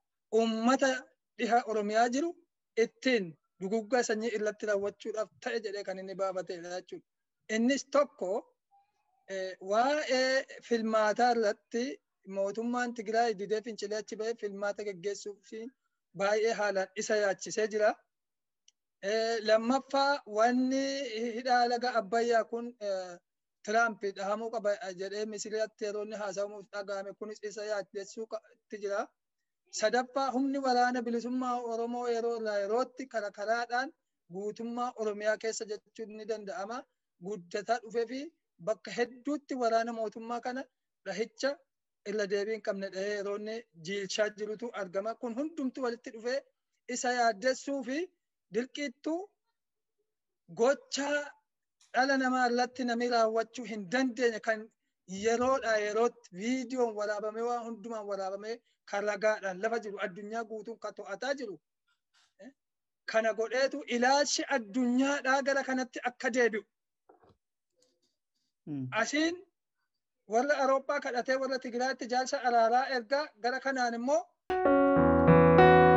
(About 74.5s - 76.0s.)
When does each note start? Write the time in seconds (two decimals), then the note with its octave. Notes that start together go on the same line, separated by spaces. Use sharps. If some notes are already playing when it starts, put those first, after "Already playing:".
Already playing: F#4
74.65 C#4
74.96 E2
75.27 E3
75.58 F#4